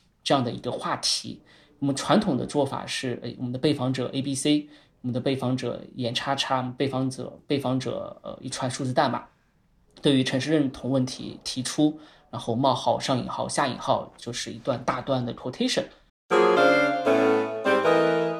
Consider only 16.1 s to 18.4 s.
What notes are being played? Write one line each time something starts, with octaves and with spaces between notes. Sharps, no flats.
F3 F#3 A#3 G#4
C#3 D4 C5 F5
A2 A3 B3 C#4
G#2 G3 C4
E3 A3 A#4 B4 D#5